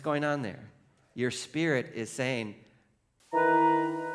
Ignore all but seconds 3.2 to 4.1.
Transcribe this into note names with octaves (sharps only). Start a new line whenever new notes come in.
D#3 E3 B4 A#5